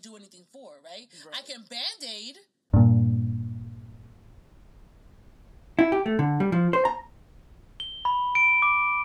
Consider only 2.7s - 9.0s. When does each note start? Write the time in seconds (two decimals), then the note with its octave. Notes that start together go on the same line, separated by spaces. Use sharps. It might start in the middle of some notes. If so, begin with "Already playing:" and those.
2.74 G2 A#2
5.79 E4
5.92 G4
6.06 A3
6.19 D3
6.40 G3
6.52 F3
6.73 C5
6.85 A#5
7.80 G7
8.05 B5
8.35 D7
8.62 D6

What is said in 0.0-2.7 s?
do anything for, right? right. I can band-aid